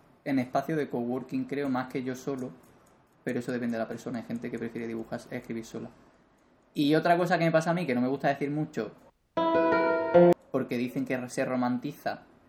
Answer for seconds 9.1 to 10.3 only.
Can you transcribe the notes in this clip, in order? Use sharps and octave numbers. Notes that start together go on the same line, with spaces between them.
E4
B4
A#4
F3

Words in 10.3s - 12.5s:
porque dicen que se romantiza